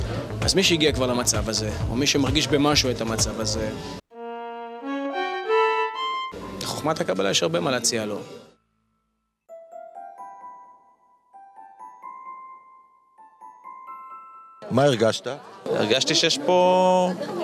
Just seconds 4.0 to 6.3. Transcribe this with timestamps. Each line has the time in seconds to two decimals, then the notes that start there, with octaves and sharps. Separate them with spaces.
4.14 A#3
4.83 C#4 C#5
5.12 F#4 G5
5.46 A4 B5
5.96 C6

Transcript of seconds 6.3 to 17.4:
לחוכמת הקבלה יש הרבה מה להציע לו. מה הרגשת? הרגשתי שיש פה